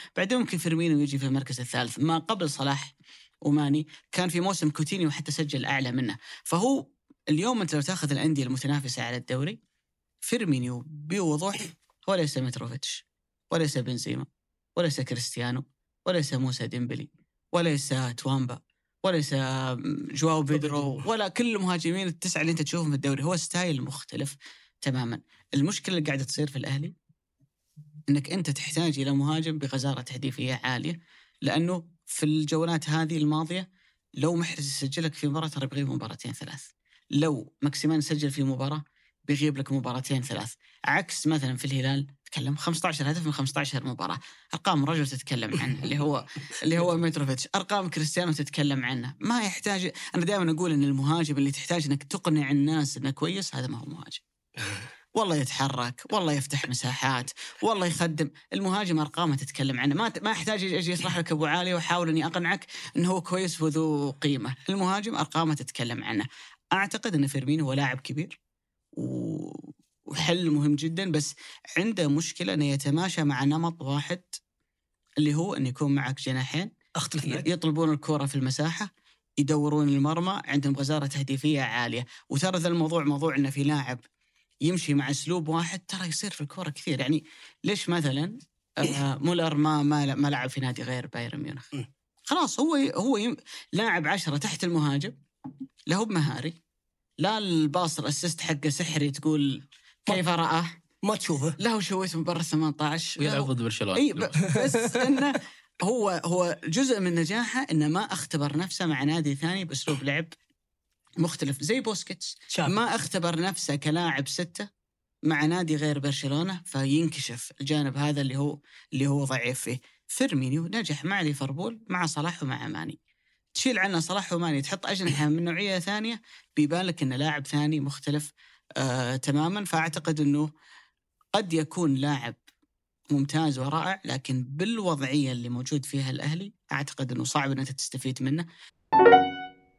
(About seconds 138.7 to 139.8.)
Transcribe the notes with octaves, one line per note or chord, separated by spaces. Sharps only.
A5
F#4
A#4
F#5